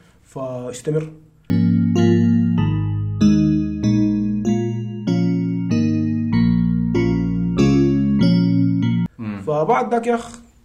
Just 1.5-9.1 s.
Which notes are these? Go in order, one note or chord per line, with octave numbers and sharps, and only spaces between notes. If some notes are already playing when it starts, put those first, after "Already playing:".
Already playing: G#2 F3 A#3 C#4
G#2 F3 A#3 F4
G#1 G#2 D#3
D#2 D#3 G#3 D#4
A#1 A#2 G#3 D#4
A#2 G#3 F4
A#2 F3 C#4 F4
G#2 D#3 A#3 D#4
A#1 A#2 F3 A#3
A#1 A#2 F3 C#4 F4
C#2 C#3 G#3 C#4 F4
A#2 F3 C#4
A#2 F3